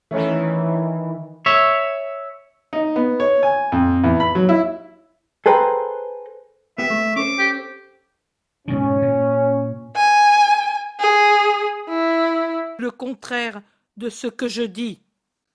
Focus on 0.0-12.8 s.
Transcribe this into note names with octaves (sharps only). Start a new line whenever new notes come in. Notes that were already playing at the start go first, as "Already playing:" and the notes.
D#3 E3 A3 C#4 A4
C#5 E5
D#4
B3
C#5
G#5
F2
E2
B5
F#3
E4
G#4 A4 B4 C5 G5 A#5
B3 G4 E5
A3
C#4 A4 C5 D6
G4
G#2 B2 D#3 C#4
A#2
G#5
G#4
E4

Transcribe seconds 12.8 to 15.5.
le contraire de ce que je dis?